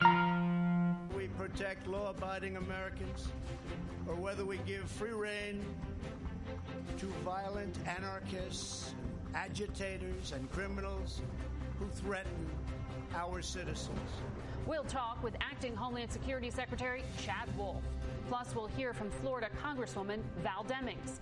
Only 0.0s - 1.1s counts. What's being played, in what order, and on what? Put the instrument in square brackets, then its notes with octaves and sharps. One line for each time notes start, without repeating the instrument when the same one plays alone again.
[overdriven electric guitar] F3 [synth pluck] A#5 F6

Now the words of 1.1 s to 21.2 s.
we protect law abiding Americans or whether we give free rein to violent anarchists, agitators, and criminals who threaten our citizens. We'll talk with Acting Homeland Security Secretary Chad Wolf. Plus, we'll hear from Florida Congresswoman Val Demings.